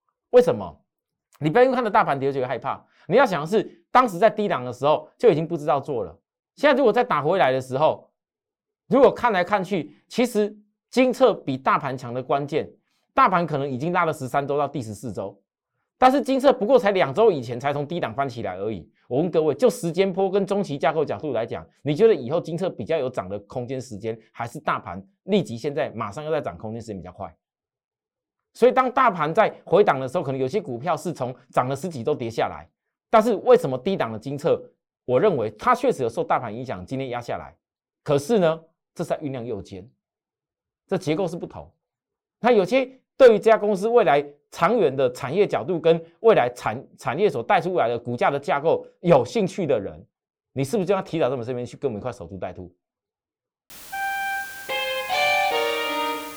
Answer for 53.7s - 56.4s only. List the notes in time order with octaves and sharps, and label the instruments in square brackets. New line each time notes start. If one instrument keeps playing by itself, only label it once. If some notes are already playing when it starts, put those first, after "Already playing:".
[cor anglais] G5
[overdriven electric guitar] C5 [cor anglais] G#5
[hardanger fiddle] D5 A5 [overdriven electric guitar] F#5 G5
[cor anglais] D#4 [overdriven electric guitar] A#4 [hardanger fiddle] C#5 D5
[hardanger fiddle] D4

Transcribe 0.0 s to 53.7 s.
为什么？你不要因为看到大盘跌就害怕。你要想的是，当时在低档的时候就已经不知道做了。现在如果再打回来的时候，如果看来看去，其实金策比大盘强的关键，大盘可能已经拉了十三周到第十四周，但是金策不过才两周以前才从低档翻起来而已。我问各位，就时间波跟中期架构角度来讲，你觉得以后金策比较有涨的空间时间，还是大盘立即现在马上又在涨空间时间比较快？所以当大盘在回档的时候，可能有些股票是从涨了十几都跌下来，但是为什么低档的金策，我认为它确实有受大盘影响，今天压下来，可是呢，这是在酝酿右肩。这结构是不同，那有些对于这家公司未来长远的产业角度跟未来产产业所带出来的股价的架构有兴趣的人，你是不是就要提早到我们这边去跟我们一块守株待兔？